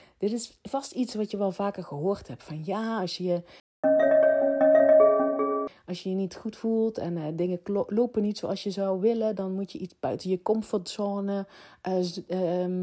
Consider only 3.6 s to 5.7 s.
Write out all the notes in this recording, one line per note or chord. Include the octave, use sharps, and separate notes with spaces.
C#4 D#5
C#5 E5
D#5
C#5
C#4
C#4 D#5
E5
C#5
D#5
G#4
C#4
G#4